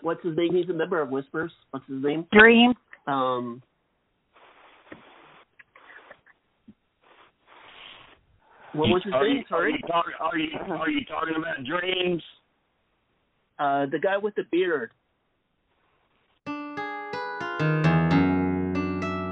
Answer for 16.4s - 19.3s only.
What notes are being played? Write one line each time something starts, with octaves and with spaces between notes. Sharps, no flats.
D4
G#4
B4
F4
D#3
E2
F#2
D4
E5